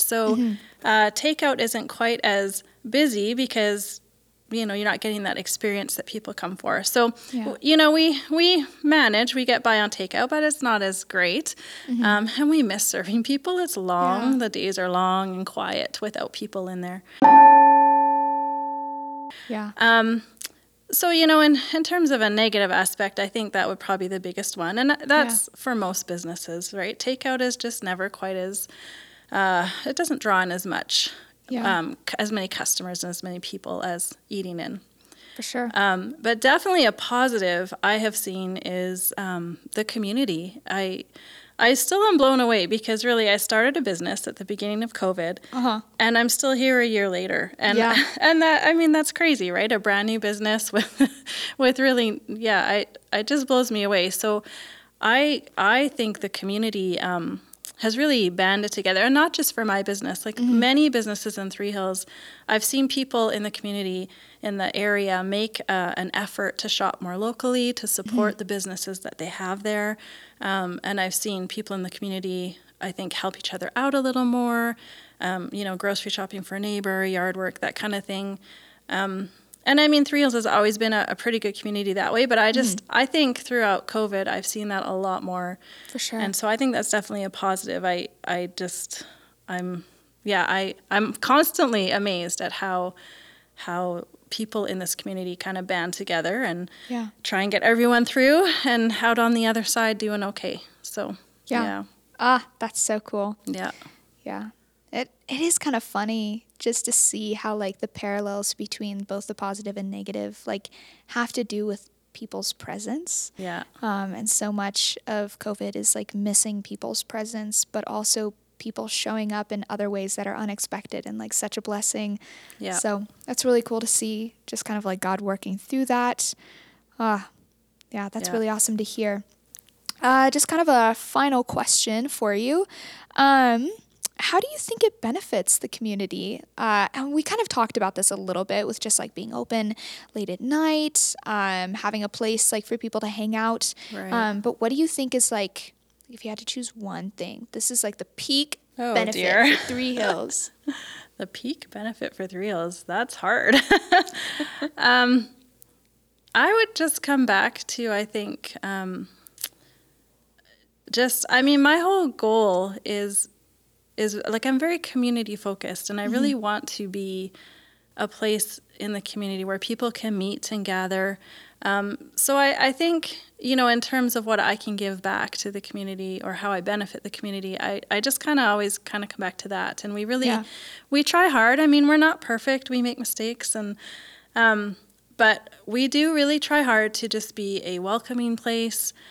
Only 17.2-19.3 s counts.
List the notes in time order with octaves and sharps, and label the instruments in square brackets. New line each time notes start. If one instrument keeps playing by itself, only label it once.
[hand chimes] C#4 A5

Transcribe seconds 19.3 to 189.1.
Yeah. Um, so you know, in in terms of a negative aspect, I think that would probably be the biggest one, and that's for most businesses, right? Takeout is just never quite as uh, it doesn't draw in as much, Yeah. um, as many customers and as many people as eating in. For sure. Um, but definitely a positive I have seen is um, the community. I I still am blown away because really I started a business at the beginning of COVID, Uh-huh. and I'm still here a year later. And Yeah. and that I mean that's crazy, right? A brand new business with with really yeah, I it just blows me away. So I I think the community. Um, has really banded together, and not just for my business. Like many businesses in Three Hills, I've seen people in the community in the area make uh, an effort to shop more locally, to support the businesses that they have there. Um, and I've seen people in the community, I think, help each other out a little more. Um, you know, grocery shopping for a neighbor, yard work, that kind of thing. Um, and I mean, Three Hills has always been a, a pretty good community that way. But I just, I think throughout COVID, I've seen that a lot more. for sure. And so I think that's definitely a positive. I I just I'm yeah, I I'm constantly amazed at how how people in this community kind of band together and yeah. try and get everyone through and out on the other side doing okay. So Yeah. yeah. Ah, that's so cool. Yeah. Yeah. It is kind of funny just to see how like the parallels between both the positive and negative like have to do with people's presence. Yeah. Um, and so much of COVID is like missing people's presence, but also people showing up in other ways that are unexpected and like such a blessing. Yeah. So that's really cool to see, just kind of like God working through that. Ah, yeah, that's Yeah. really awesome to hear. Uh, just kind of a final question for you. Um, how do you think it benefits the community? Uh, and we kind of talked about this a little bit with just like being open late at night, um, having a place like for people to hang out. Right. Um, but what do you think is like, if you had to choose one thing, this is like the peak Oh, benefit dear. for Three Hills. The peak benefit for Three Hills, that's hard. um, I would just come back to, I think, um, just, I mean, my whole goal is, is like, I'm very community focused and I really want to be a place in the community where people can meet and gather. Um, so I, I think, you know, in terms of what I can give back to the community or how I benefit the community, I, I just kind of always kind of come back to that. And we really, Yeah. we try hard. I mean, we're not perfect. We make mistakes and, Um, but we do really try hard to just be a welcoming place.